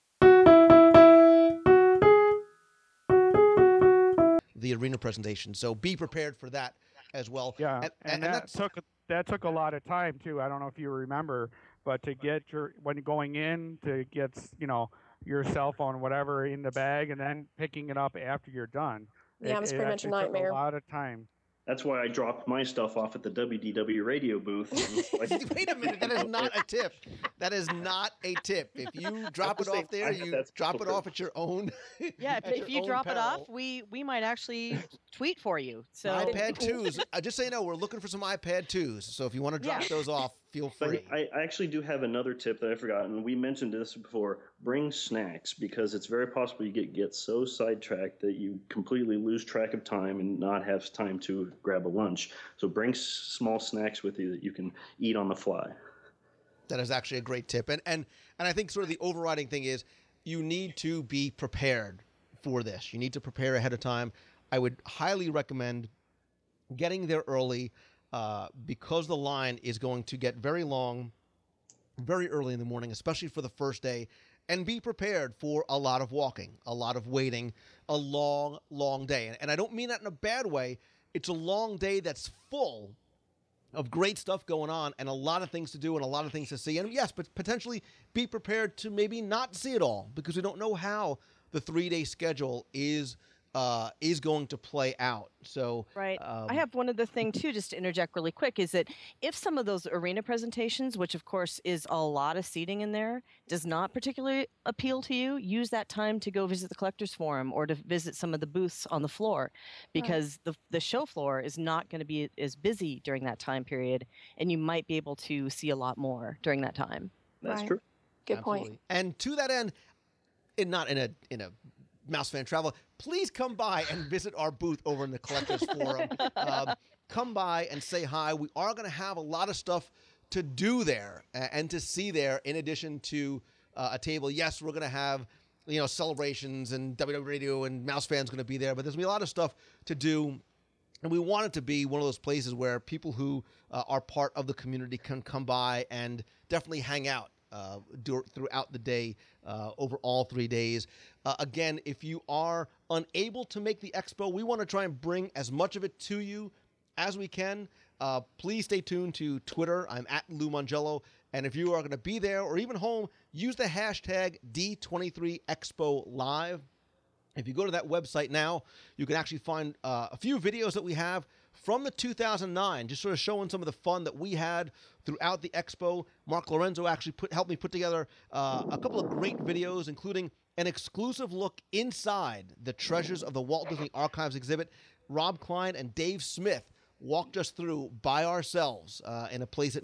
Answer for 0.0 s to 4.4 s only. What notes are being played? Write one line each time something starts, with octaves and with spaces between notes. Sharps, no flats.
F#4
E4
E4
E4
F#4
G#4
F#4
G#4
F#4
F#4
E4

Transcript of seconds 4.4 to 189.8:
the arena presentation. So be prepared for that as well. Yeah, and, and, and that took that took a lot of time too. I don't know if you remember, but to get your when going in to get you know your cell phone whatever in the bag and then picking it up after you're done. Yeah, it was pretty much a actually took nightmare. A lot of time. That's why I dropped my stuff off at the WDW radio booth. Wait a minute, that is not a tip. That is not a tip. If you drop it off there, you that drop it off at your own. Yeah, if, if you own drop it off, we we might actually tweet for you. So iPad twos. Uh, just so you know, we're looking for some iPad twos. So if you want to drop Yeah. those off, feel free. But I, I actually do have another tip that I forgot, and we mentioned this before. Bring snacks because it's very possible you get get so sidetracked that you completely lose track of time and not have time to grab a lunch. So bring s- small snacks with you that you can eat on the fly. That is actually a great tip. And and and I think sort of the overriding thing is you need to be prepared for this. You need to prepare ahead of time. I would highly recommend getting there early uh, because the line is going to get very long very early in the morning, especially for the first day, and be prepared for a lot of walking, a lot of waiting, a long, long day. And I don't mean that in a bad way. It's a long day that's full of great stuff going on and a lot of things to do and a lot of things to see. And yes, but potentially be prepared to maybe not see it all because we don't know how the three day schedule is uh, is going to play out. So right, um, I have one other thing too, just to interject really quick, is that if some of those arena presentations, which of course is a lot of seating in there, does not particularly appeal to you, use that time to go visit the collectors forum or to visit some of the booths on the floor, because the the show floor is not going to be as busy during that time period, and you might be able to see a lot more during that time. That's Right. true. Good Absolutely. point. And to that end, in not in a in a mouse fan travel, please come by and visit our booth over in the collectors forum. Um, come by and say hi. We are going to have a lot of stuff to do there and to see there. In addition to uh, a table, yes, we're going to have you know celebrations and WDW Radio and Mouse fans going to be there, but there's going to be a lot of stuff to do and we want it to be one of those places where people who uh, are part of the community can come by and definitely hang out uh, dur- throughout the day uh, over all three days. Uh, again, if you are unable to make the expo, we want to try and bring as much of it to you as we can. Uh, please stay tuned to Twitter. I'm at Lou Mongello. And if you are going to be there or even home, use the hashtag D23Expo Live. If you go to that website now, you can actually find uh, a few videos that we have from the 2009, just sort of showing some of the fun that we had throughout the expo. Mark Lorenzo actually put helped me put together uh, a couple of great videos, including an exclusive look inside the Treasures of the Walt Disney Archives exhibit. Rob Klein and Dave Smith walked us through by ourselves uh, in a place that